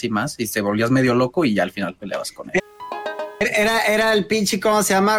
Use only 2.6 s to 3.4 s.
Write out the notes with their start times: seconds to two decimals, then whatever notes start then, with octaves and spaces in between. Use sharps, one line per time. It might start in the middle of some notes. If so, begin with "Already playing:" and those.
Already playing: G#4
2.80 B5
2.92 F4 G#4 G#5
3.06 D#4
3.19 D#4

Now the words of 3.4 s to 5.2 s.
Era, era, era el pinche, ¿cómo se llama?